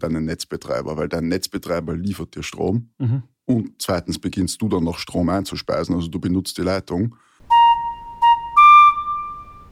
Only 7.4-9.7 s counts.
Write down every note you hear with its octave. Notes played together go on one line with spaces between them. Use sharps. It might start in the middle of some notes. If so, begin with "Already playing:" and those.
A#5
A#5
D6